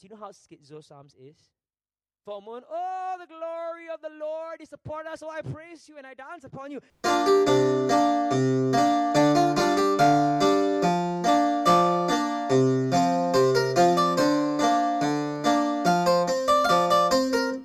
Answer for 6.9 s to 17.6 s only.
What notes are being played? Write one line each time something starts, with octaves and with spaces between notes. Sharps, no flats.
A#3 D4 F4
G4
C3 D4
A#3 D4
C3
A#3 D4
D3 D4
F4
G3 D4 F4
G4
D3 F5
G3 D4
F3
A#3 D4
F3 D5
A#3 D4
C3
F3 C4
C3 C5
A#4
F3 C4 F4
D5
D3 C5
A#3 D4
D3
A#3 D4
F3 F5
C5
C4
D5
F5
F3 D5
D5
C4 C5
A#4